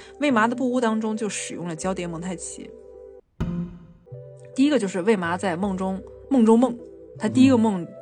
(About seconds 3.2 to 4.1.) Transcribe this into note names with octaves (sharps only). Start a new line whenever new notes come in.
F3